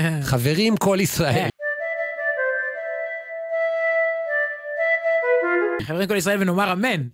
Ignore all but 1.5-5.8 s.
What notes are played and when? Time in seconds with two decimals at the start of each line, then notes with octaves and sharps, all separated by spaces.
1.60 D5
1.79 E5
1.97 E5
2.17 D5
2.37 C5
2.55 D5
2.75 E5
3.50 E5
4.27 D5
4.77 E5
5.03 E5
5.22 B4
5.41 F4
5.60 G#4